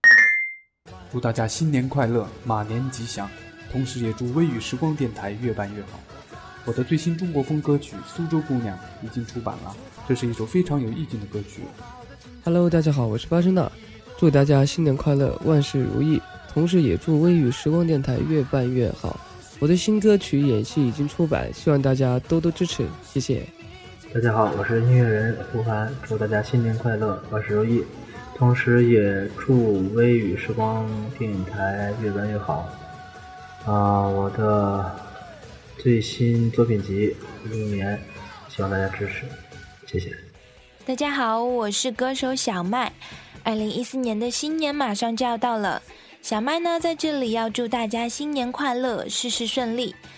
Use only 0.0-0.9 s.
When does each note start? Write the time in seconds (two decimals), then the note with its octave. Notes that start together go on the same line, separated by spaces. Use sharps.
0.04 A#6
0.11 A6
0.18 C7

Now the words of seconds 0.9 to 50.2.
祝大家新年快乐，马年吉祥。同时也祝微雨时光电台越办越好。我的最新中国风歌曲《苏州姑娘》已经出版了，这是一首非常有意境的歌曲。Hello，大家好，我是巴声娜，祝大家新年快乐，万事如意。同时也祝微雨时光电台越办越好。我的新歌曲《演戏》已经出版，希望大家多多支持，谢谢。大家好，我是音乐人胡凡，祝大家新年快乐，万事如意。同时也祝微雨时光电台越办越好。啊，我的最新作品集《入眠》，希望大家支持，谢谢。大家好，我是歌手小麦。二零一四年的新年马上就要到了，小麦呢在这里要祝大家新年快乐，事事顺利，